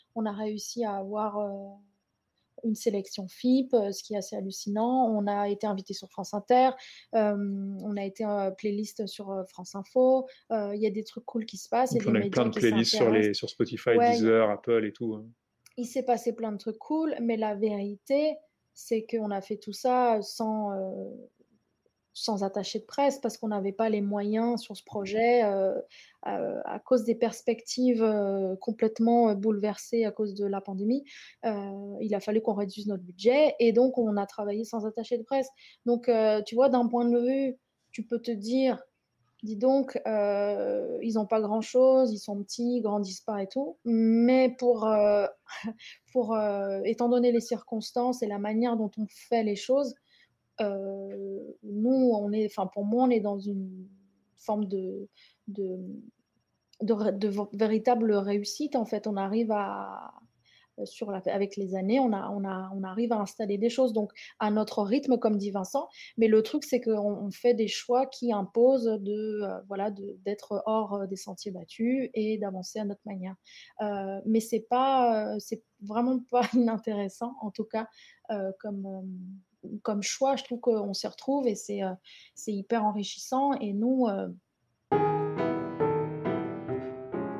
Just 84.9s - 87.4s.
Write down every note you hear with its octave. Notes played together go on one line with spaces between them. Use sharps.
D#3 G#4
G3 B3 E4
D#3 A4
G3 B3 E4
C3
F3 G#3 C#4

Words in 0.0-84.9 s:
on a réussi à avoir euh, une sélection FIP, euh, ce qui est assez hallucinant. On a été invité sur France Inter, euh, on a été euh, playlist sur euh, France Info. Euh, Il y a des trucs cool qui se passent. il y a on a plein de playlists sur, s'intéressent. les, sur Spotify, Ouais, Deezer, Apple et tout. hein. il s'est passé plein de trucs cool, mais la vérité, c'est qu'on a fait tout ça sans, sans attaché de presse parce qu'on n'avait pas les moyens sur ce projet euh, euh, à cause des perspectives euh, complètement bouleversées à cause de la pandémie. Il a fallu qu'on réduise notre budget et donc on a travaillé sans attaché de presse. Donc, tu vois, d'un point de vue, tu peux te dire, dis donc, ils n'ont pas grand-chose, ils sont petits, ils grandissent pas et tout. Mais pour, pour étant donné les circonstances et la manière dont on fait les choses, euh, nous, on est, enfin pour moi, on est dans une forme de, véritable réussite. En fait, on arrive à sur la, avec les années, on, a, on, a, on arrive à installer des choses donc à notre rythme, comme dit Vincent. Mais le truc, c'est qu'on on fait des choix qui imposent de euh, voilà d'être hors euh, des sentiers battus et d'avancer à notre manière. Euh, mais c'est pas, euh, c'est vraiment pas inintéressant, en tout cas, euh, comme euh, comme choix. Je trouve qu'on s'y retrouve et c'est euh, hyper enrichissant. Et nous, euh,